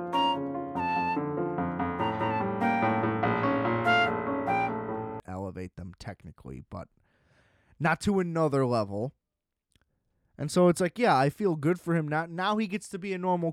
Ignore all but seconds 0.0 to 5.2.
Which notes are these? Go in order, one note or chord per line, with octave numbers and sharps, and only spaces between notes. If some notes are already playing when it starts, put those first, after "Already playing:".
Already playing: F3 F4
C#4 A#5
C#3
F4
F2 A5 A#5
F2
D3
F3
F2
F2
A2 A#5
A2 A#5
A5
G3
A#3 G5
A2
A2
A#1
C#4
A#2
A3 F5
A#1
C#4
A#1 G5
A3
A2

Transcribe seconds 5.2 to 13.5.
elevate them technically, but not to another level. And so it's like, yeah, I feel good for him now. Now he gets to be a normal